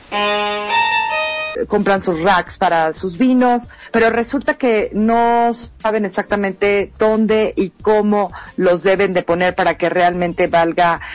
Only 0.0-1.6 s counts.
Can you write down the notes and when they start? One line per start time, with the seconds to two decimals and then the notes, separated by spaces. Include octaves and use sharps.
0.11 G#3
0.68 A5 A#5
1.10 D#5